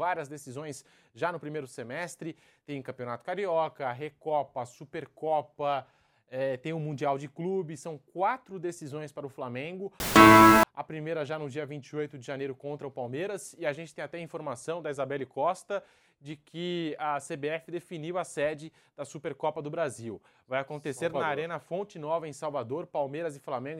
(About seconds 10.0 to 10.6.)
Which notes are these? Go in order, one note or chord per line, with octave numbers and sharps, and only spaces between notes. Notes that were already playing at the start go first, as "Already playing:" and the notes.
A2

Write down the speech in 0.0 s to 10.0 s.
várias decisões já no primeiro semestre. Tem Campeonato Carioca, Recopa, Supercopa, é, tem o Mundial de Clubes, são quatro decisões para o Flamengo.